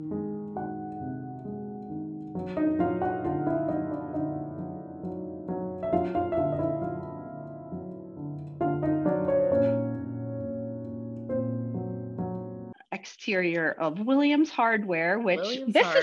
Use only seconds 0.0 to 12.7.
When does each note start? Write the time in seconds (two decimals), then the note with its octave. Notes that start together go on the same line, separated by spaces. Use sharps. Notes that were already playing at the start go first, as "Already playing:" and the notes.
Already playing: D#3
0.11 G#3
0.56 D#3 F#4 F#5
1.01 C3
1.45 G#3
1.90 D#3
2.35 F#3
2.57 D#4 D#5
2.79 F#3 F4 F5
3.01 F#4 F#5
3.24 D3 F4 F5
3.47 E4 E5
3.68 F#3 D#4 D#5
3.91 D4 D5
4.13 D3 D#4 D#5
4.58 F#3
5.03 F#3
5.48 F#3
5.83 E5
5.93 F#3 F4 F5
6.15 F4 F5
6.32 E5
6.37 D3 F4 F5
6.52 D#5
6.59 E4 E5
6.82 F#3 F4 F5
7.26 D3
7.72 F#3
8.16 D3
8.61 D3 F4 F5
8.83 D#4 D#5
9.05 F#3 D4 D5
9.28 C#5
9.39 C5
9.51 A#2 C#4 C#5
9.95 A#2
10.40 A#2
10.84 A#2
11.29 A#2 C4 C5
11.74 F#3
12.18 F#3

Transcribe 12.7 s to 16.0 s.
exterior of Williams Hardware, which Williams this Hardware.